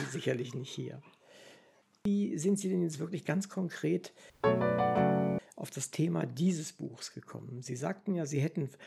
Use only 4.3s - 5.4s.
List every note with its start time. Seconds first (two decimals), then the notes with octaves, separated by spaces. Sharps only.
4.44 B2 F#3 A3 A4 C#5
4.61 B4 D5
4.78 D5 F#5
4.95 C#3 F#3 A3 D5 F#5